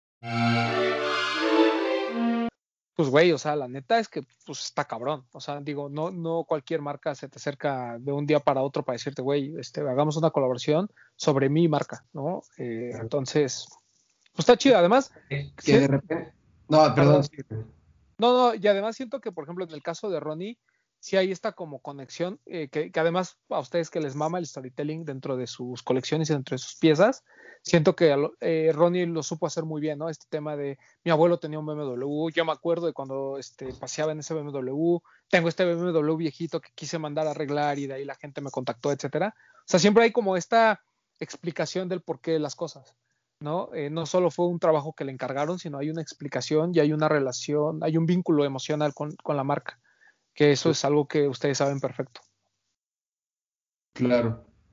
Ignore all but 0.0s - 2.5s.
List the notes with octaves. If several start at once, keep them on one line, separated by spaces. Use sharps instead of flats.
A#2 F5 G5 E6 C#7
D4 F#4 A4 D5 E5
C6 D6 D#6 F6 F#6 G#6
D#4 E4 A4 B4 C#5 A5
G4 C5
A#3